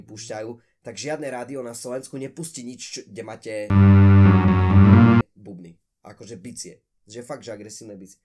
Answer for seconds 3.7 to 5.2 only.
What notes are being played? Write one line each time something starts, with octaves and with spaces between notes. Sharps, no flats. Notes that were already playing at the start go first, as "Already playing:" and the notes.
Already playing: G2
F#2
F#2
G2
A2
A#2